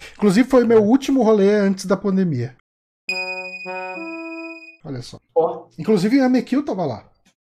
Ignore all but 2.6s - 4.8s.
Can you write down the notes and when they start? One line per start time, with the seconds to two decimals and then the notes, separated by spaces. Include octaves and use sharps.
3.09 F#3 D#7
3.65 F#3
3.96 E4